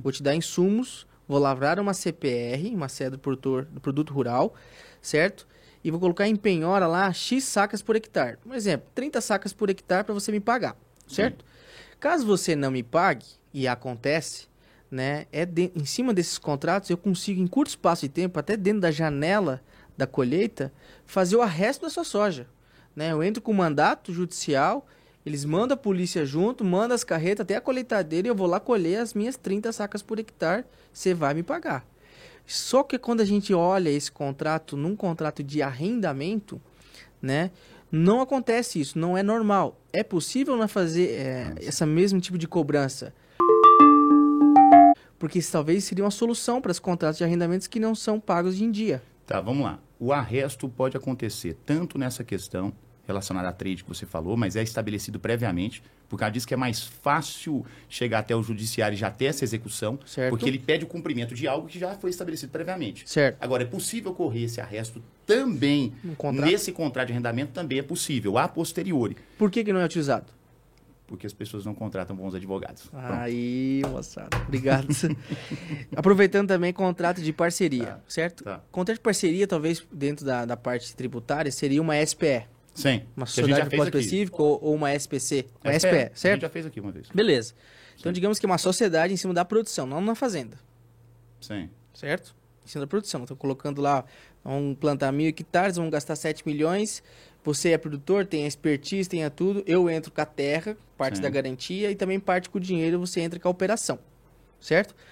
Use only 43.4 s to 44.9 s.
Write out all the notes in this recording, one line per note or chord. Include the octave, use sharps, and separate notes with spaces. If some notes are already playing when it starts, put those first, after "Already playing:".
Already playing: F4 C6 D6
A4
D6
D4 D6
D4
D4
G5
D4 F5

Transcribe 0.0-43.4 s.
Vou te dar insumos, vou lavrar uma CPR, uma sede do produtor do produto rural, certo? E vou colocar em penhora lá X sacas por hectare. Um exemplo, 30 sacas por hectare para você me pagar, certo? Sim. Caso você não me pague, e acontece, né, é de, em cima desses contratos eu consigo em curto espaço de tempo, até dentro da janela da colheita, fazer o arresto da sua soja. Né? Eu entro com mandato judicial, eles mandam a polícia junto, mandam as carretas até a colheitadeira e eu vou lá colher as minhas 30 sacas por hectare, você vai me pagar. Só que quando a gente olha esse contrato num contrato de arrendamento, né, não acontece isso, não é normal. É possível não fazer é, essa mesmo tipo de cobrança,